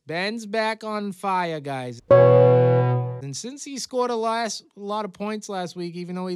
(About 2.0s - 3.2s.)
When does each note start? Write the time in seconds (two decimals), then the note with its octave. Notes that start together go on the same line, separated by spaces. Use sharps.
2.11 B2 E3 C#5